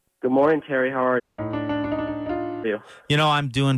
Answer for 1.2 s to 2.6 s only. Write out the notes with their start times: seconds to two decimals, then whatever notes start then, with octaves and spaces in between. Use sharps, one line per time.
1.38 A2 D#4
1.53 D4
1.69 D4
1.84 D4
1.92 D#4
1.98 D4
2.07 D#4
2.26 D#4
2.29 F4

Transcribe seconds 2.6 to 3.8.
you? You know, I'm doing